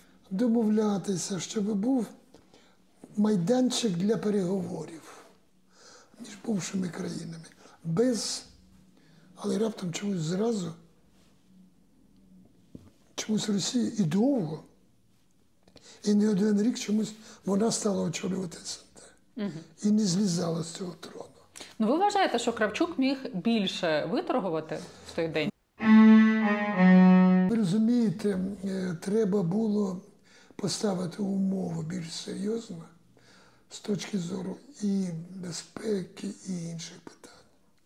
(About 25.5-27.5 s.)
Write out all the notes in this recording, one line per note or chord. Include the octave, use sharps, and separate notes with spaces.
A3
G#3
F#3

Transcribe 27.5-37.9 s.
Ви розумієте, е, треба було поставити умову більш серйозно з точки зору і безпеки, і інших питань.